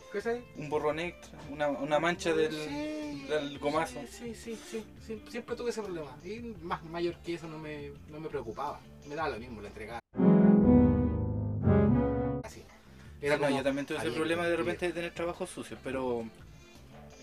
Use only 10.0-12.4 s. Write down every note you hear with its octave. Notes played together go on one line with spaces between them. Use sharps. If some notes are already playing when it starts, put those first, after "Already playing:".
E3 F#3 G#3 C4
G1 D#2 A#2 B3
G#1
C#2 F#2 G3 G#3
A#2 C#3 B3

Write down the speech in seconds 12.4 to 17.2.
así. Era Sí, no, yo también tuve ese problema de repente de tener trabajos sucios, pero.